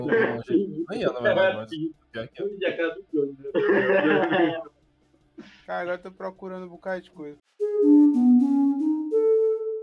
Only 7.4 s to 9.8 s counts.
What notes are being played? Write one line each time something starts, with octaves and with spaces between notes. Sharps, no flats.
G#4
D4
B3
C#4
D#4
A4